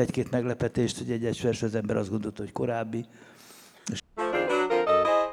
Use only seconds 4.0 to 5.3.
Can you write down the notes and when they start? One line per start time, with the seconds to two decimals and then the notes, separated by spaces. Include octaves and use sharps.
4.18 F3 A3
4.33 F2 D#3 C4 D4 F4 G#4
4.49 F#3 D4 B4
4.70 D3 F3 C4 F4 A#4
4.87 F#2 A4 D#5
5.05 E4 G#4 C5 D#5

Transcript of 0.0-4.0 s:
egy-két meglepetést, hogy egy-egy vers az ember azt gondolta, hogy korábbi, és